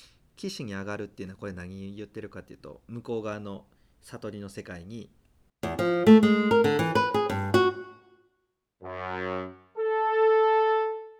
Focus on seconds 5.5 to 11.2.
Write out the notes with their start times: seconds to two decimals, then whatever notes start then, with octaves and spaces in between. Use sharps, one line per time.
5.63 E2
5.79 F3
6.06 A3
6.23 G#3
6.51 A#4
6.64 D3
6.79 E3
6.95 B4
7.14 G#4
7.30 G2
7.54 F#4
8.83 F#2
9.78 A4